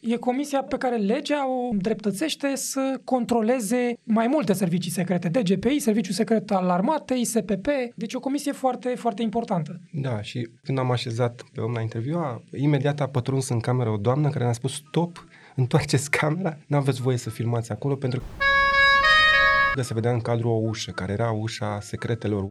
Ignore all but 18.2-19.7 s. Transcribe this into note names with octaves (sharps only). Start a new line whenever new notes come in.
C#5
C#5
D#5
C#5